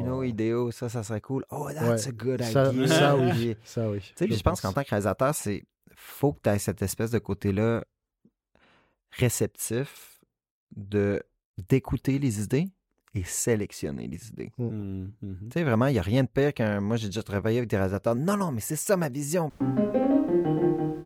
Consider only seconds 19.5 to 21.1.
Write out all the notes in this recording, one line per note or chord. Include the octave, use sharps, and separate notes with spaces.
C3
G#3
C4
C#4
D#4
F3
D#3
F3
D#3
D#3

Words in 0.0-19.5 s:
know, Ideo, ça, ça serait cool. Oh, that's Ouais. a good Ça- idea. ça, oui. Tu Ça, oui. sais, puis je pense qu'en tant que réalisateur, c'est faut que tu aies cette espèce de côté-là réceptif de d'écouter les idées et sélectionner les idées. Mhm, mhm. Tu sais, vraiment, il n'y a rien de pire qu'un. Moi, j'ai déjà travaillé avec des réalisateurs. Non, non, mais c'est ça ma vision.